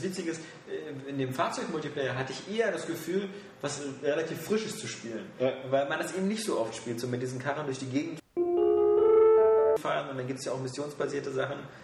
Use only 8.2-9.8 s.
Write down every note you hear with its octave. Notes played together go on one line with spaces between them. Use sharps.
F4
G#4
G#4
A4
A4
E5
D5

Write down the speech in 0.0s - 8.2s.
Witzige ist, äh, in dem Fahrzeugmultiplayer hatte ich eher das Gefühl, was relativ Frisches zu spielen. Ja. Weil man das eben nicht so oft spielt, so mit diesen Karren durch die Gegend